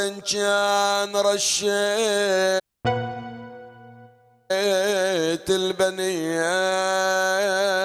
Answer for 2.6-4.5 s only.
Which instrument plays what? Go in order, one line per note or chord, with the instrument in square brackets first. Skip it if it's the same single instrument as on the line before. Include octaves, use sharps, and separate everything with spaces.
[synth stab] A#2 A#3 B4 F#5